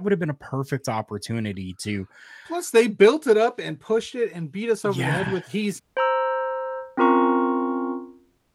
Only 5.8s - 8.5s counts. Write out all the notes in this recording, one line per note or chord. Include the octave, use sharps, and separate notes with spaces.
C5 A#5 E6
C4 C#4 F4 A#4 A#5 C#6